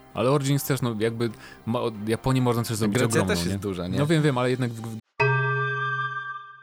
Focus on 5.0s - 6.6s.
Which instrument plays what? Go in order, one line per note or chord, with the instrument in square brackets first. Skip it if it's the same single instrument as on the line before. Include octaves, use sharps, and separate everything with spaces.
[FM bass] C3 [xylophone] G#4 A#5 B6 [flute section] D6 [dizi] G6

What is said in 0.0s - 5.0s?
Ale Origins też, no jakby ma, Japonii można też zrobić Grecja ogromną, też jest nie? duża, nie? No wiem, wiem, ale jednak w,